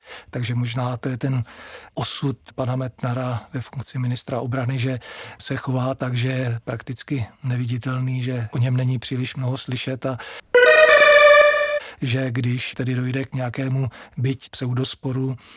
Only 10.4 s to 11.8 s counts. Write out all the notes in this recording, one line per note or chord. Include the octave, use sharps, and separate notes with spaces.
B4
D#5
D#5
D5
D5